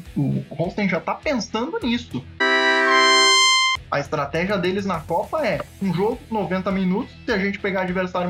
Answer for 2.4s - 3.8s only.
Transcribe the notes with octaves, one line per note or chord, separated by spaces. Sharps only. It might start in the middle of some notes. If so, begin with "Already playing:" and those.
Already playing: C4 E4 G4 B5
C6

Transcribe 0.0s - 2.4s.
o, o Holstein já tá pensando nisso.